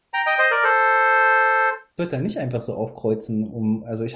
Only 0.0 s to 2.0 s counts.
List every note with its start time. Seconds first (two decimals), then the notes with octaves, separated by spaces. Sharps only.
0.14 G5 A#5
0.26 D#5 G5
0.38 C5 D#5
0.51 A#4 D5
0.63 A4 C5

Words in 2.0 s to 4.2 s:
würde da nicht einfach so aufkreuzen, um, also ich